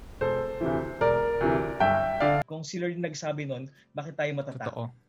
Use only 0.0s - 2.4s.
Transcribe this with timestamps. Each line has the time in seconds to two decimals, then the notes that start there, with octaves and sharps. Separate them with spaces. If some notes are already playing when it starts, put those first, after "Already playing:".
0.21 E1 A4 C5
0.61 D2 C3 E3
1.01 E1 A#4 D5
1.41 D2 C3 E3
1.80 G1 E5 G5
2.20 D3 D5 F5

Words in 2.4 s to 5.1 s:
Kung si Lord nagsabi nun, bakit tayo matatakot?